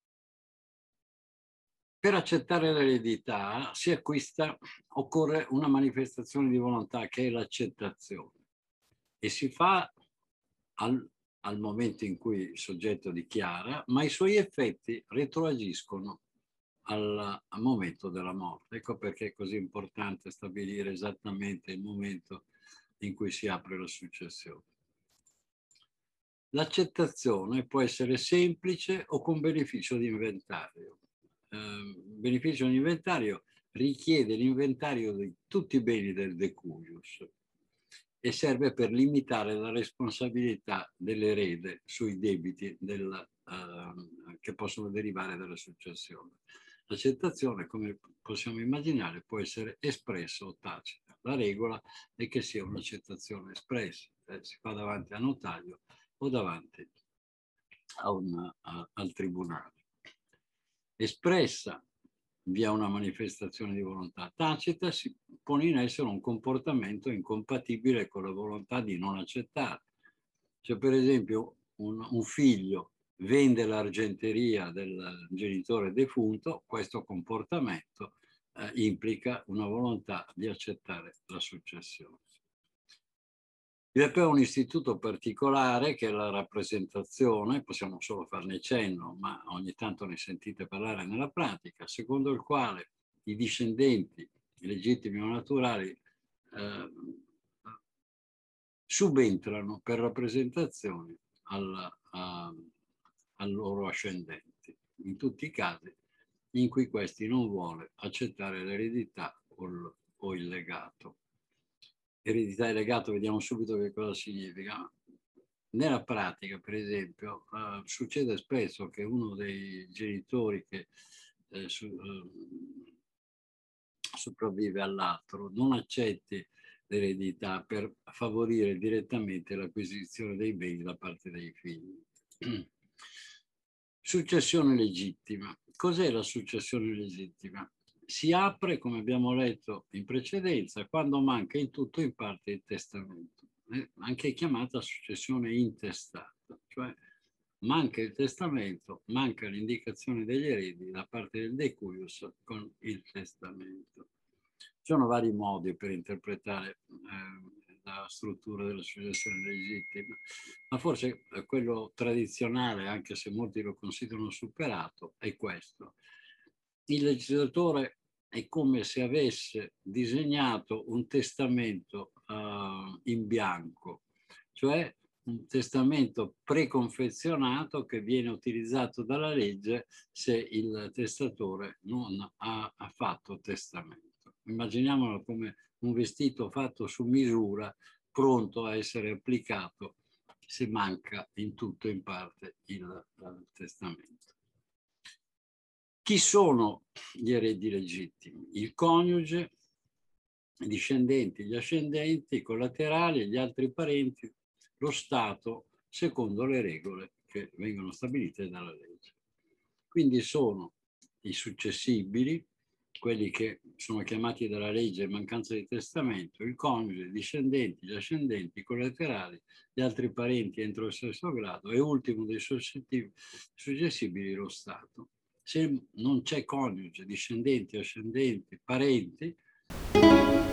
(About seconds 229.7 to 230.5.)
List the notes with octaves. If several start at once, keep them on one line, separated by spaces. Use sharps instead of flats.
G#4
E4
C#4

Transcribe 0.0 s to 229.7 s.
Per accettare l'eredità si acquista, occorre una manifestazione di volontà che è l'accettazione e si fa al, al momento in cui il soggetto dichiara, ma i suoi effetti retroagiscono al, al, momento della morte. Ecco perché è così importante stabilire esattamente il momento in cui si apre la successione. L'accettazione può essere semplice o con beneficio di inventario. Ehm, beneficio di inventario richiede l'inventario di tutti i beni del decuius e serve per limitare la responsabilità dell'erede sui debiti del, uh, che possono derivare dalla successione. L'accettazione, come possiamo immaginare, può essere espressa o tacita. La regola è che sia un'accettazione espressa. eh, si fa davanti a notaio o davanti a un, a, al tribunale. Espressa via una manifestazione di volontà tacita si pone in essere un comportamento incompatibile con la volontà di non accettare. Se per esempio un, un figlio vende l'argenteria del genitore defunto, questo comportamento eh, implica una volontà di accettare la successione. Vi è poi un istituto particolare che è la rappresentazione, possiamo solo farne cenno, ma ogni tanto ne sentite parlare nella pratica, secondo il quale i discendenti legittimi o naturali eh, subentrano per rappresentazione al, a, al loro ascendenti, in tutti i casi in cui questi non vuole accettare l'eredità o, il legato eredità e legato, vediamo subito che cosa significa. Nella pratica, per esempio, uh, succede spesso che uno dei genitori che eh, su, uh, sopravvive all'altro non accetti l'eredità per favorire direttamente l'acquisizione dei beni da parte dei figli. Successione legittima. Cos'è la successione legittima? si apre, come abbiamo letto in precedenza, quando manca in tutto o in parte il testamento, eh, anche chiamata successione intestata, cioè manca il testamento, manca l'indicazione degli eredi da parte del decuius con il testamento. Ci sono vari modi per interpretare eh, la struttura della successione legittima, ma forse quello tradizionale, anche se molti lo considerano superato, è questo il legislatore è come se avesse disegnato un testamento uh, in bianco, cioè un testamento preconfezionato che viene utilizzato dalla legge se il testatore non ha, ha fatto testamento. Immaginiamolo come un vestito fatto su misura, pronto a essere applicato se manca in tutto o in parte il, il testamento. Chi sono gli eredi legittimi? Il coniuge, i discendenti, gli ascendenti, i collaterali, gli altri parenti, lo Stato, secondo le regole che vengono stabilite dalla legge. Quindi sono i successibili, quelli che sono chiamati dalla legge mancanza di testamento, il coniuge, i discendenti, gli ascendenti, i collaterali, gli altri parenti entro il stesso grado e ultimo dei successibili lo Stato se non c'è coniuge, discendenti, ascendenti, parenti,